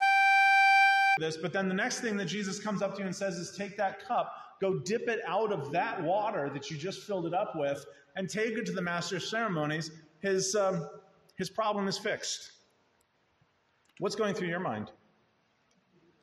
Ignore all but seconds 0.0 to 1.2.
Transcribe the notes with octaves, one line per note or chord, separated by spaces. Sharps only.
G5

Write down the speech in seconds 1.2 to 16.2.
this, but then the next thing that Jesus comes up to you and says is take that cup, go dip it out of that water that you just filled it up with, and take it to the master of ceremonies. His, um, his problem is fixed. What's going through your mind?